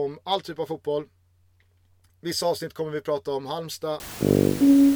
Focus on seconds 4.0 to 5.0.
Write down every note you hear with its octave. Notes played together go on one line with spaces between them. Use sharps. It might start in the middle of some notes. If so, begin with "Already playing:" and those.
G1
C#4